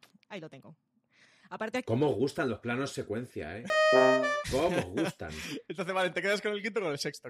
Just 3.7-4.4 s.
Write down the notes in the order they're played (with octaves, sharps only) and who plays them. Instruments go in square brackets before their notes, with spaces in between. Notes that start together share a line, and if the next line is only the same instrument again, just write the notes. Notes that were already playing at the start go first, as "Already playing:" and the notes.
Already playing: [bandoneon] D#5
[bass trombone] C3
[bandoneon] D5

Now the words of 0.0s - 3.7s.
ahí lo tengo. Aparte ¿Cómo gustan los planos secuencia, eh?